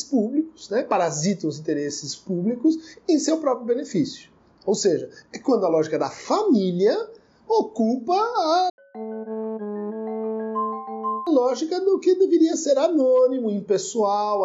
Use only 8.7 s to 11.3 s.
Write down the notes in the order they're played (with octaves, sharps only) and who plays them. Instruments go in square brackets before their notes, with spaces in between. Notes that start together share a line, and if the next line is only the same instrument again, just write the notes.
[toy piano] C#5
[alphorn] A3 [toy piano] F#5
[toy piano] C#5
[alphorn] A3 [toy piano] D5
[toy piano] A4
[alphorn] G#3 [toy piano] D5
[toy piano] E4
[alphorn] A3 [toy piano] D5
[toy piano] F#5
A4
D5
C6
G5
[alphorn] A3 [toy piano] G5
[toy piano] C6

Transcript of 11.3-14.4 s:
lógica do que deveria ser anônimo, impessoal,